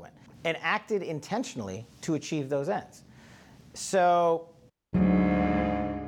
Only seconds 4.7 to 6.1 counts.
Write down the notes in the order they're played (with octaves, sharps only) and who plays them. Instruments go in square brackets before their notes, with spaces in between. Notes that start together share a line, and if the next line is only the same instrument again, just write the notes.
[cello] D2 [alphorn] G#2 [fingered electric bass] F#3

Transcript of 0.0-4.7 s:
win and acted intentionally to achieve those ends. So